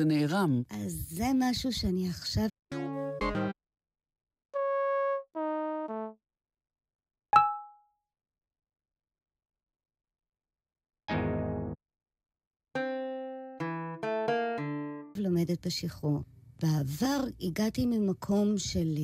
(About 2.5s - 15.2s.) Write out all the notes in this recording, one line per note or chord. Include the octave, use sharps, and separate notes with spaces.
D3 C#4 F4
C#5
F#1 G#3 D4 C5 C6 C#6
A2 D#3 G3 C5
C#5
D#4
A3
G#5 E6
G#1 E2 G#3 D#4 G#5
C4
E3
A3
A#3
D3